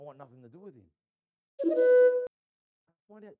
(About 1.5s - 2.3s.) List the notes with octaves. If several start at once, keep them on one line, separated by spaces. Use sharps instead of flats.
C#5
E4
D#5
B4